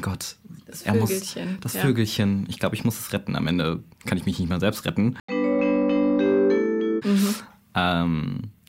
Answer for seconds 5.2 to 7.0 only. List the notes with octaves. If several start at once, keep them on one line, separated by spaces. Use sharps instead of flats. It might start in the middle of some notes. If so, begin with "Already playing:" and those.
G3 B3 D4 B4
C#5
G3 B3 D4
G3 B3 D4
G3 B3 D4 G4
A3 E4 A4
A3 E4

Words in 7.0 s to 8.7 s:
Mhm. Ähm,